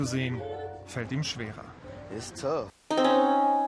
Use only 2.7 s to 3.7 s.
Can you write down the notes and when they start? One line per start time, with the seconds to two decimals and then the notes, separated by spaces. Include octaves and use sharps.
2.91 D#4
2.97 C4
3.04 C#4